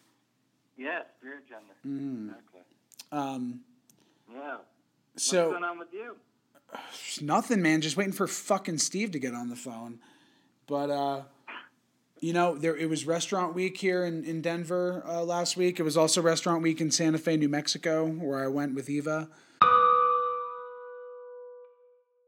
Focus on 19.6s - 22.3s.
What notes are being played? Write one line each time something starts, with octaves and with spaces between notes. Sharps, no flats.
B4 D6 D#6